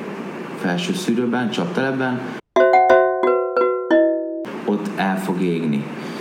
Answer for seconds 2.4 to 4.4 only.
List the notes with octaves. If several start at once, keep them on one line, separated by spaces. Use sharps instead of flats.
F#4 C5 E5
F#5
F#4 C5 E5
F#4 B4
F#4 B4
E4 D#5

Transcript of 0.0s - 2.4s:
felső szűrőben, csaptelepben,